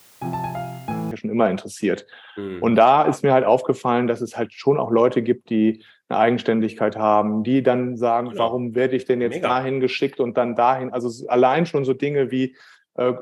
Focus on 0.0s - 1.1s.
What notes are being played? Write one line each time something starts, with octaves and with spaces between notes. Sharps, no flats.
C3 F3 G#5
A5
G#5
F5
A2 E3 G#5